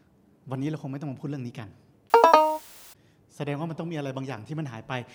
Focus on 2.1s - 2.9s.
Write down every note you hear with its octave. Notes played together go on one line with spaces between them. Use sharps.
A#4
E4
D#4